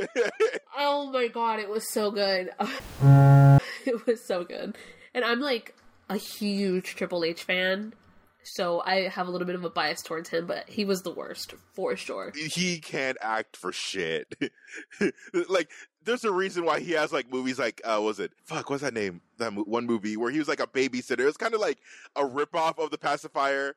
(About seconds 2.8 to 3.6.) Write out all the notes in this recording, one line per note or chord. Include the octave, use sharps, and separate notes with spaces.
C#3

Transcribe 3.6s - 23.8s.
it was so good. And I'm like a huge Triple H fan, so I have a little bit of a bias towards him, but he was the worst, for sure. he can't act for shit. like, there's a reason why he has like movies like, uh, was it? Fuck, what's that name? That mo- one movie where he was like a babysitter. It was kind of like a ripoff of the pacifier.